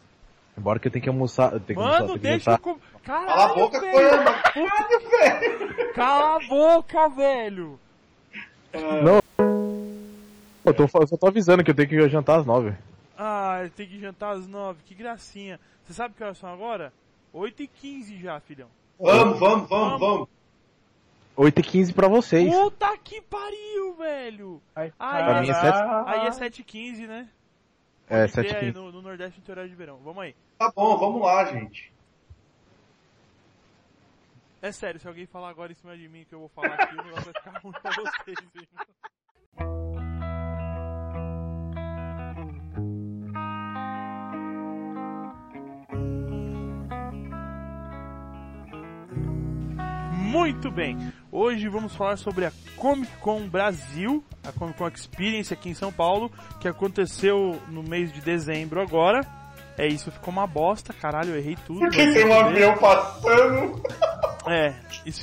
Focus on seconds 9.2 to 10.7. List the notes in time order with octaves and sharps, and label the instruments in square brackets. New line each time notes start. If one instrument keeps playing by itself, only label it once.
[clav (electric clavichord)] G#3 B4